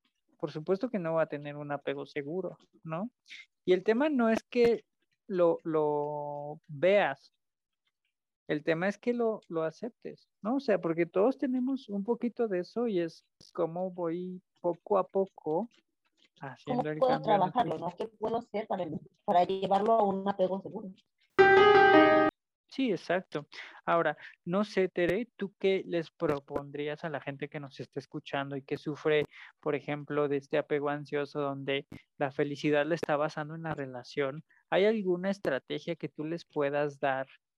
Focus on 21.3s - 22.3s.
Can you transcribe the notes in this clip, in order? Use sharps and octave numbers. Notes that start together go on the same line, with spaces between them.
G4
G#4
G4
D#4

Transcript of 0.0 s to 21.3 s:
por supuesto que no va a tener un apego seguro, ¿no? Y el tema no es que lo, lo veas, el tema es que lo, lo, aceptes, ¿no? O sea, porque todos tenemos un poquito de eso y es como voy poco a poco ¿Cómo puedo trabajarlo? ¿no? ¿Qué puedo hacer para, para llevarlo a un apego seguro?